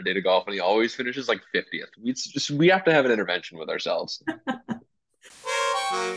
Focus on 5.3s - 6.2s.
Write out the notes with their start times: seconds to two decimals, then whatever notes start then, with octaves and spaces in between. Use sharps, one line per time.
5.46 A#4 C5 C#5
5.74 G5 C#6
5.91 F#3 A#3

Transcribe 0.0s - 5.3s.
at Data Golf, and he always finishes like 50th. We it's just we have to have an intervention with ourselves.